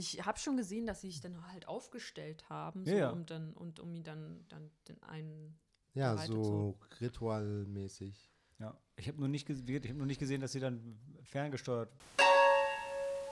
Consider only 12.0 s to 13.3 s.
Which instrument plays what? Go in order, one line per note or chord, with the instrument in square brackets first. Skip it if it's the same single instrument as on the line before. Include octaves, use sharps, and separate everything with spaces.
[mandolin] C#5 A5 A#5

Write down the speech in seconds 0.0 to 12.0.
ich habe schon gesehen, dass sie sich dann halt aufgestellt haben, so, Ja, ja. um dann und um ihn dann, dann den einen Ja, so ritualmäßig. ja. Ich habe nur, nicht ges- ich hab nur nicht gesehen, dass sie dann ferngesteuert